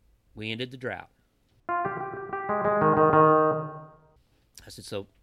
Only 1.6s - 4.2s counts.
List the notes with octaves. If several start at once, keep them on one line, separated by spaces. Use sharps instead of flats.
F4
G4
G4
G4
G4
G#3
G#3
D#3
D#3
D#3